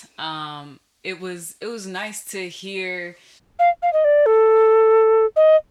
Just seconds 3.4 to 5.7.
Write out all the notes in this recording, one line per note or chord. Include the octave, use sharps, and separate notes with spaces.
F5
F5
D#5
D5
A4
D#5